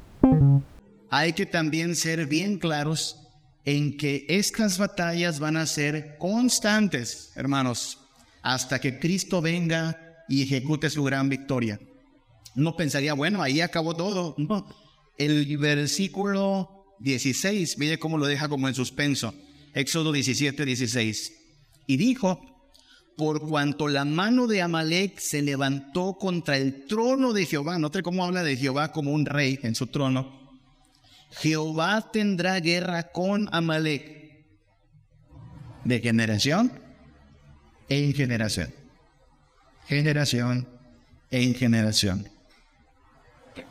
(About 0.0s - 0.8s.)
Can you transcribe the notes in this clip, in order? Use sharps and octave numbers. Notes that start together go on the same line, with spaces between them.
C4
D#3
C#3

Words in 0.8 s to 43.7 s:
hay que también ser bien claros en que estas batallas van a ser constantes, hermanos, hasta que Cristo venga y ejecute su gran victoria. No pensaría, bueno, ahí acabó todo. El versículo 16, mire cómo lo deja como en suspenso. Éxodo 17, 16. Y dijo, por cuanto la mano de Amalek se levantó contra el trono de Jehová, note cómo habla de Jehová como un rey en su trono, Jehová tendrá guerra con Amalek de generación en generación. Generación en generación.